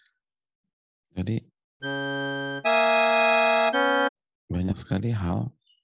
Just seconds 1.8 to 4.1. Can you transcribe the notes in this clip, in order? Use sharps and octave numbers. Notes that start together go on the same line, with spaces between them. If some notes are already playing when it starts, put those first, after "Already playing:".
C#3 G6
A#3 E5 G#5 D#6
B3 C#4 G6